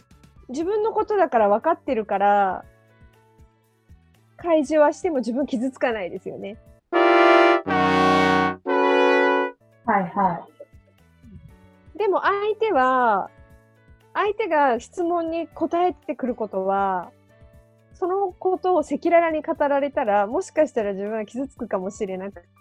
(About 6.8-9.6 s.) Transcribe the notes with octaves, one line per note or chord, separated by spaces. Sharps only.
E4 F4 G4 A#4 D5 E5
F#2 D#3 F#4
C#4 F#4 A4 B4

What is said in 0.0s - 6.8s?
自分のことだから分かってるから、開示はしても自分傷つかないですよね。